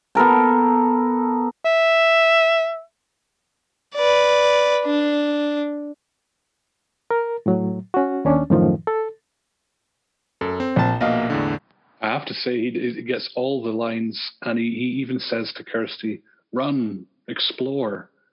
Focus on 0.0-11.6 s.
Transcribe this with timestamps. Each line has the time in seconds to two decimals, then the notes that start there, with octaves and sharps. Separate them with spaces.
0.15 B3 A4 A#4 A5
1.65 E5
3.95 B4 D5
4.85 D4
7.11 A#4
7.46 A2 F#3
7.94 C#4 F#4
8.25 D#2 C#4 D4
8.50 F#2 A2 D#3 F3
8.87 A4
10.41 F#2 A4
10.60 C4
10.76 A#1 A5
11.01 A#1 B2 A#3 D#5 F5
11.30 E2 A2 D3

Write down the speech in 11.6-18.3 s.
I have to say, he, he gets all the lines, and he, he even says to Kirsty, "Run, explore.